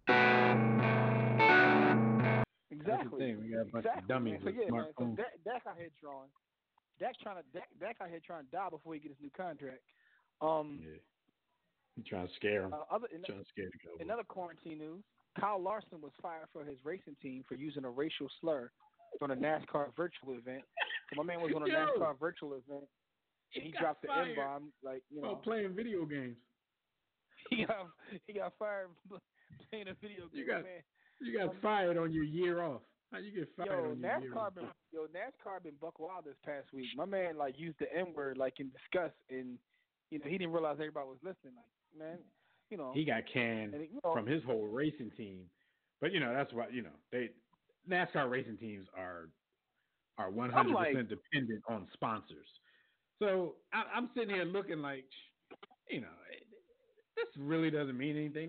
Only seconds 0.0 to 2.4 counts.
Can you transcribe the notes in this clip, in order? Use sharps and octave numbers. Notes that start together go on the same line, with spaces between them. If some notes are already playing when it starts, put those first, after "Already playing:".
B2 A3 F#4 B4
B2 A3
A4
B2 A3 D4 F#4
B2 A3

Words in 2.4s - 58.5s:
That's the thing. We got a bunch exactly, of dummies. So with yeah, man. So. Dak, Dak out here drawing. Dak trying to Dak, Dak out here trying to die before he get his new contract. Um, Yeah. I'm trying to scare them. uh, other in, trying to scare the Cowboys. in other quarantine news, Kyle Larson was fired for his racing team for using a racial slur on a NASCAR virtual event. So my man was on a Yo. NASCAR virtual event and he got dropped the N bomb, like you Oh, know. playing video games. he got he got fired playing a video game. You got- man. You got Um, fired on your year off. How you get fired Yo, on your year NASCAR off? been yo NASCAR been buck wild this past week. My man like used the N word like in disgust, and you know he didn't realize everybody was listening. Like man, you know He got canned you know, from his whole racing team. But you know that's why you know they NASCAR racing teams are are one hundred percent dependent on sponsors. So I, I'm sitting here looking like, you know, this really doesn't mean anything.